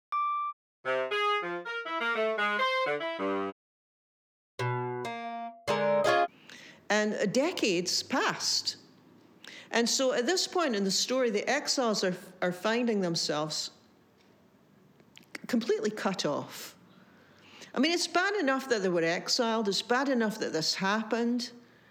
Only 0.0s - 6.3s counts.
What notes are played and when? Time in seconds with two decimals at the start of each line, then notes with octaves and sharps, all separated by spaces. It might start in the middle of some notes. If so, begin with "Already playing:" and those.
0.12 D6
0.86 C3
1.11 G#4
1.43 F3
1.66 A#4
1.86 E4
2.01 A#3
2.16 A3
2.38 G#3
2.59 C5
2.87 D3
3.01 E4
3.19 G2
4.59 B2
5.05 A#3
5.68 D3 G#3 A#4
6.04 C#4 F4 G#4 D#5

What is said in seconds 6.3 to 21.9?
And decades passed. And so at this point in the story, the exiles are, are finding themselves completely cut off. I mean, it's bad enough that they were exiled, it's bad enough that this happened.